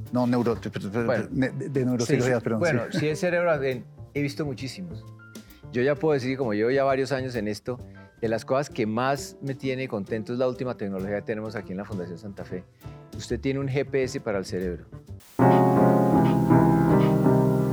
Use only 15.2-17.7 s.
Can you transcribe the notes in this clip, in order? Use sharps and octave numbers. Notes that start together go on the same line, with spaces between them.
C3 F3 G#3 C#4 F#4
C3 F3 G#3 C#4 F#4
C#2 C3 E3
C#2 C3 E3
C3 D#3 G3
C3 D#3 G3